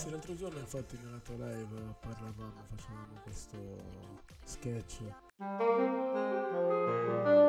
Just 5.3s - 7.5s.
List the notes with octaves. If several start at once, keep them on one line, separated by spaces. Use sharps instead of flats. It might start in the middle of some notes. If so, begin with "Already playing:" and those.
G3
A#3
C4
C4
G#3
G4
F3
G#4
A#2
G3
D4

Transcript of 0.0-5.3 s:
sì, l'altro giorno infatti nella tua live parlavamo, facevamo questo sketch,